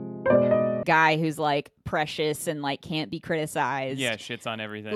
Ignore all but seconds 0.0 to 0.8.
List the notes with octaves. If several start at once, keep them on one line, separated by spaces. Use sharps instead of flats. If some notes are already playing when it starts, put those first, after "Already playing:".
Already playing: C3 F3 G#3
C5
B2 G#3 D5
D#5